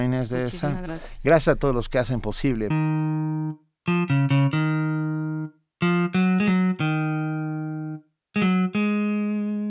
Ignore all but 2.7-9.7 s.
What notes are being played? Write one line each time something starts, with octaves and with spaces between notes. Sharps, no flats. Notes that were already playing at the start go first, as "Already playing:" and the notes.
Already playing: D#3
F3
C#3
C#3
D#3
F3
F#3
G#3
F#3
D#3
G#3
F#3
G#3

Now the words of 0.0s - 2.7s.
Inés de Muchísimas esa. gracias. Gracias a todos los que hacen posible